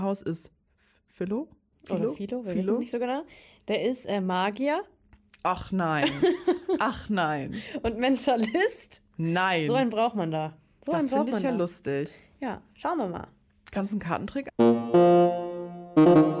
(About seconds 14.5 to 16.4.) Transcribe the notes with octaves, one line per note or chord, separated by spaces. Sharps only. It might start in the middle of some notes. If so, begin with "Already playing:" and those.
A#2
F3
D#3
F3
D#3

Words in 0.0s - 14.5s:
Haus ist F- Philo. Oder Philo, wir wissen es nicht so genau. Der ist äh, Magier Ach nein. Ach nein. und Mentalist. Nein. So einen braucht man da. So das finde man ich ja da. lustig. Ja, schauen wir mal. Kannst du einen Kartentrick